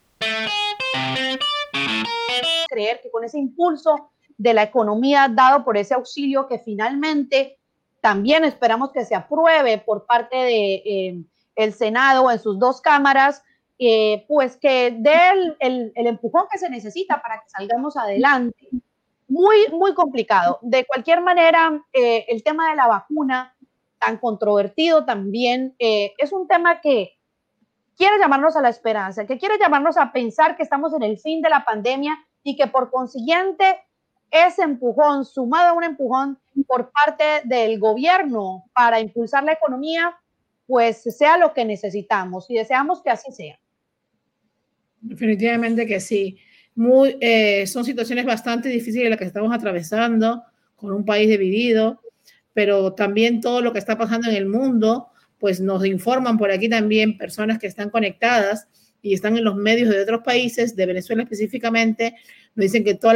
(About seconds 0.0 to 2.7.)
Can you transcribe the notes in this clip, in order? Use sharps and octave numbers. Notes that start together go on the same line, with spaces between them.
A3
G#4
C5
C3
C4
D5
C#3
A2
A#4
B3
E4